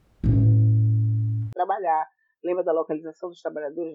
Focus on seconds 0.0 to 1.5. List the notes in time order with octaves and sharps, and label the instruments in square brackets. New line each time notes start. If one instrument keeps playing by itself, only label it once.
[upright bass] A2 C#4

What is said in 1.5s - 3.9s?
trabalhar. Lembra da localização dos trabalhadores